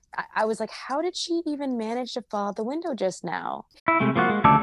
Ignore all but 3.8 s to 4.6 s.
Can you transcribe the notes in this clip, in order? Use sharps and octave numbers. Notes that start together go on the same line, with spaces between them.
E4
C3 G#3 A3
F3 A#3 F4 F#4
G#3
D2 C#3 F3 A3 A4 D5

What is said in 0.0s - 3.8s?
I, was like, how did she even manage to fall out the window just now?